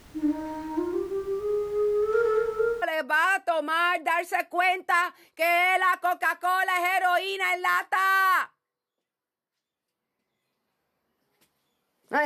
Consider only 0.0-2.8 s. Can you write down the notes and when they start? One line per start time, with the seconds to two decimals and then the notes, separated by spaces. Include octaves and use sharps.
0.15 D#4
0.22 D4
0.30 D#4
0.78 F4
0.93 G4
1.09 G4
1.24 G4
1.40 G#4
2.03 A4
2.13 A#4
2.24 A4
2.36 A#4
2.47 A4
2.59 A#4